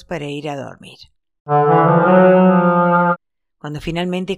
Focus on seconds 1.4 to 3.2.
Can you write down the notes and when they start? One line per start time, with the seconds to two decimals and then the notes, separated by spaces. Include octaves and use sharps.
1.49 D3
1.68 E3
1.87 F3
1.99 F3
2.05 F#3
2.43 F3